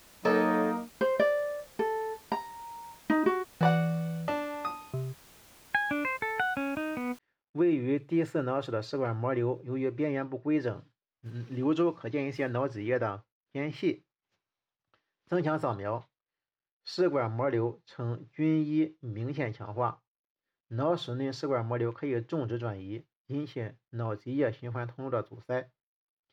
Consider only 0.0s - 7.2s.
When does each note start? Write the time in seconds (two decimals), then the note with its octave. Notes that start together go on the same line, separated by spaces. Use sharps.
0.25 F#3 A#3 D#4 A4 C#5 D#5
1.01 C5
1.20 D5
1.79 A4
2.32 A#5
3.10 D#4
3.26 F#4
3.61 E3 F#4 D5 F#5
4.28 D4 A5
4.65 D#6
4.94 C3
5.75 G#5
5.91 D4
6.05 C5
6.22 A4
6.40 F#5
6.57 C#4
6.77 D#4
6.97 B3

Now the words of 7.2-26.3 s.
位于第四脑室的食管膜瘤，由于边缘不规整，嗯，瘤周可见一些脑脊液的间隙。增强扫描，食管膜瘤呈均一明显强化。脑室内食管膜瘤可以种植转移，引起脑脊液循环通路的阻塞。